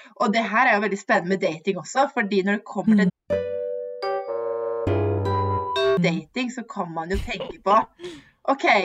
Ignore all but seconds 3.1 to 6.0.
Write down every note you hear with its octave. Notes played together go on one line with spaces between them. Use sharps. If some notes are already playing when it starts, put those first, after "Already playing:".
B4 D5
G4 C#5
A#2
C#2 G2 E4 F4 G#4
G4 B5
G4 E5 C#6